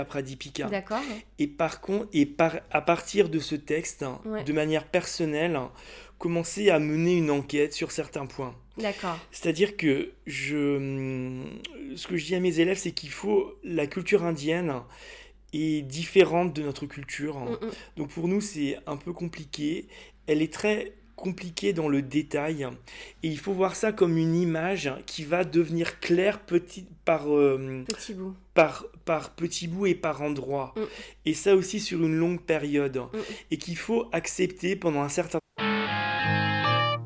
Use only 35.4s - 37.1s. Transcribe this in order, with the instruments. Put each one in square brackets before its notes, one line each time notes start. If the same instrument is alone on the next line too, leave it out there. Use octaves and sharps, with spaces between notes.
[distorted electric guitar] A2 D3 [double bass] G#3 [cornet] A4
[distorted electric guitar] D2 F3 [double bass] G#2 [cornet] G#5
[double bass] G#2 D#3 [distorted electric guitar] C4
[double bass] A#2 [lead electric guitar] D5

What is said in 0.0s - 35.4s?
Pradipika. D'accord. Et par contre, et par, à partir de ce texte, de manière personnelle, commencer à mener une enquête sur certains points. D'accord. C'est-à-dire que je, ce que je dis à mes élèves, c'est qu'il faut la culture indienne est différente de notre culture. Mm, mm. Donc pour nous, c'est un peu compliqué. Elle est très compliqué dans le détail. Et il faut voir ça comme une image qui va devenir claire petit, par, euh, petit bout. par, par petit bout et par endroit. Mm. Et ça aussi sur une longue période. Mm. Et qu'il faut accepter pendant un certain